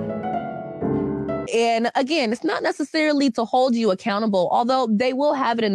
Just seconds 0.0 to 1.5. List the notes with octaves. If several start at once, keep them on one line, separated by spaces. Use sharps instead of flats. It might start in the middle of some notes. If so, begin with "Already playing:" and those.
Already playing: A2 E3 G#3 C#5
E5
F#5
F5
C#2 C3 F3 A3 D4
E5